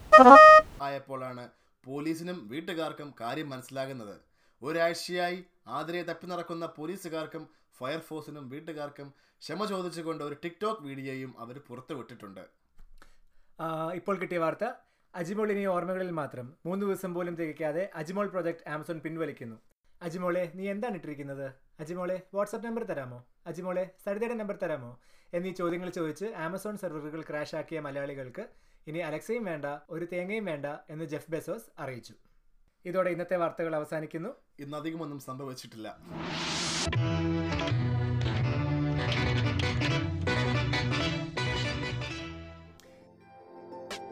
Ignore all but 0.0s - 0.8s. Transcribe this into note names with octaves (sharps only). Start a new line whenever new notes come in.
D#5
C4
B3
C#4
D#5